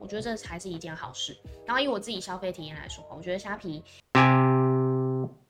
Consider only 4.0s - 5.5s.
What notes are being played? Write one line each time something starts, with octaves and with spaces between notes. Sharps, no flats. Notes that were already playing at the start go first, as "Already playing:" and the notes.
C3 G4 G#5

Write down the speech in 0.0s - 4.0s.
我觉得这才是一件好事。然后以我自己消费体验来说，我觉得虾皮